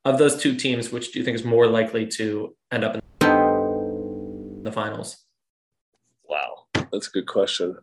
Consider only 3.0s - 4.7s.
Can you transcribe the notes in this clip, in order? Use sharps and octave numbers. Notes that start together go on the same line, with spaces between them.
G2 B3 D#4 A4 C5 G5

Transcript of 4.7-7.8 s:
the finals? Wow, that's a good question.